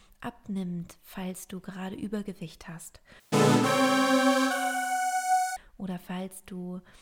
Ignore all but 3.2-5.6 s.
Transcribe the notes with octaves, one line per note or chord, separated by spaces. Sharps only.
A#2 D3 G#3 B3 A4
C4 C#5 G5
F#5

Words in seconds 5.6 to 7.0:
oder falls du